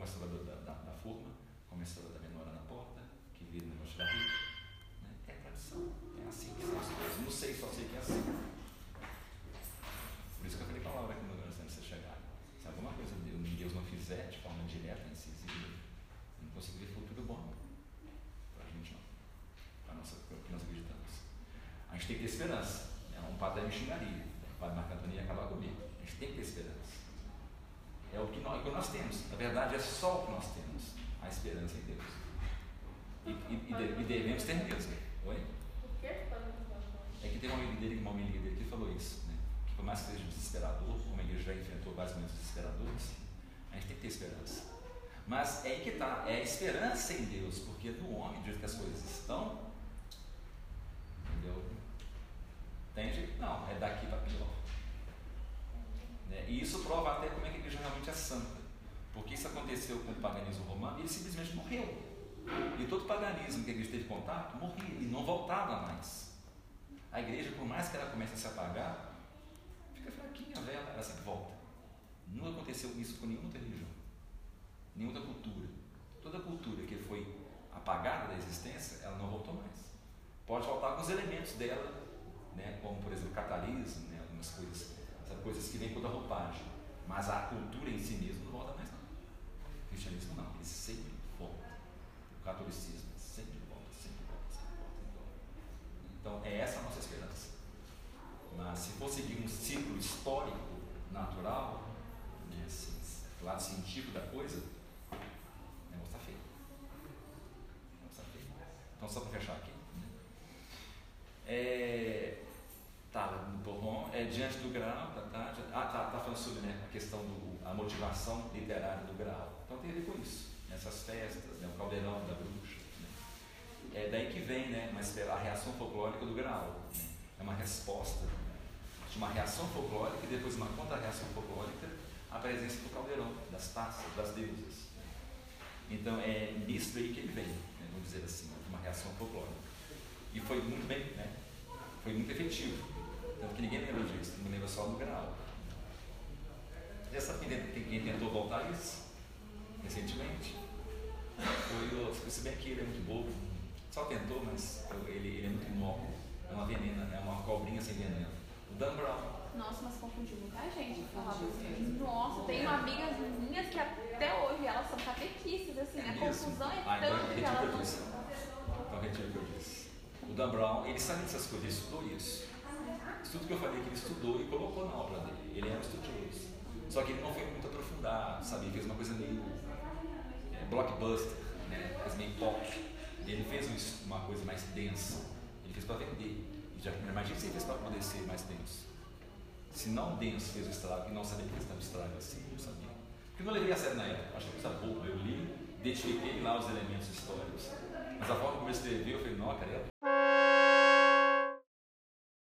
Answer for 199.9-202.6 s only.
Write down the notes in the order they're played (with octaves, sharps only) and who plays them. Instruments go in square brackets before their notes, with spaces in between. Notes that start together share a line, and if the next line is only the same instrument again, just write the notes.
[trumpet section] C#4 C5 C#5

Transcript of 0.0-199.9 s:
a história da, da, da forma, como a história da menora na porta, que vive no negócio da vida. Né? É tradição. É assim que são as coisas. Não sei, só sei que é assim. Por isso que eu falei para a Laura que no antes de você chegar. Sabe uma coisa? Deus não fizer de forma direta, incisiva, não conseguiria futuro bom para a gente não, para o que nós acreditamos. A gente tem que ter esperança. É um padre me xingaria. O padre Marco Antônio ia acabar comigo. A gente tem que ter esperança. É o que nós, o que nós temos. Na verdade, é só o que nós temos. A esperança em Deus. E, e, e, de, devemos ter mesmo. Oi? Por que É que tem uma amiga dele, uma amiga dele que falou isso, né? Que por mais que seja desesperador, como a igreja já enfrentou vários momentos desesperadores, a gente tem que ter esperança. Mas é aí que está, é a esperança em Deus, porque no homem, do jeito que as coisas estão, entendeu? Jeito? Não, é daqui para pior. Né? E isso prova até como é que a igreja realmente é santa. Porque isso aconteceu com o paganismo romano e ele simplesmente morreu. E todo paganismo que a igreja teve contato morria e não voltava mais. A igreja, por mais que ela comece a se apagar, fica fraquinha, velha, ela sempre volta. Nunca aconteceu isso com nenhuma outra religião, nenhuma outra cultura. Toda cultura que foi apagada da existência, ela não voltou mais. Pode voltar alguns elementos dela, né, como por exemplo catalismo, né, algumas coisas, sabe, coisas que vêm com a roupagem. Mas a cultura em si mesmo não volta mais não. O cristianismo não, ele sempre volta. O catolicismo sempre volta, sempre volta, sempre volta, volta. Então é essa a nossa esperança. Mas se for seguir um ciclo histórico, natural, né, assim, do lado científico da coisa, o está feio. O negócio está feio. Então só para fechar aqui. Né? É, tá, no Borron, é diante do grau, tá, tá, ah, tá, tá falando sobre né, a questão da motivação literária do grau. Então tem a ver com isso, nessas festas, né, o caldeirão da bruxa. Né. É daí que vem né, mas a reação folclórica do grau. Né, é uma resposta de uma reação folclórica e depois uma contra-reação folclórica à presença do caldeirão, das taças, das deusas. Então é nisso aí que ele vem, né, vamos dizer assim, uma reação folclórica. E foi muito bem, né? Foi muito efetivo. Tanto que ninguém lembra disso, não lembra só do grau. Já sabe quem, tentou voltar isso? Recentemente? Foi o. Se bem que ele é muito bobo, só tentou, mas ele, ele é muito inócuo. É uma venena, é uma cobrinha sem veneno. O Dan Brown. Nossa, mas confundiu muita gente falar. Nossa, tem amigas minhas que até hoje elas são catequistas, assim, a mesmo? confusão é Ah, então tanta que elas não. Então retiro o que eu disse. O Dan Brown, ele sabe dessas coisas, ele estudou isso. Isso tudo que eu falei que ele estudou e colocou na obra dele. Ele era estudioso. Só que ele não foi muito aprofundado, sabe? Ele fez uma coisa meio é, blockbuster, né? Coisa meio pop. Ele fez um- uma coisa mais densa. Ele fez para vender. E já imagina se ele fez para poder ser mais denso. Se não denso fez o estrago e não sabia que fez tanto estrago assim, não sabia. Porque eu não levei a sério na época, acho que coisa boba. Eu li, identifiquei lá os elementos históricos. Mas a forma como ele escreveu, eu falei, não, cara,